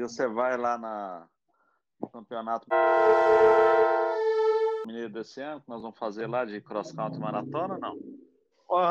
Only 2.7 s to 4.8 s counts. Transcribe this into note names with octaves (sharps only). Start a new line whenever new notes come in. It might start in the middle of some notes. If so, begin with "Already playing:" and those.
Already playing: F4 A#4 E5 G5
A4
A4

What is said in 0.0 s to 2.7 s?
você vai lá na, no Campeonato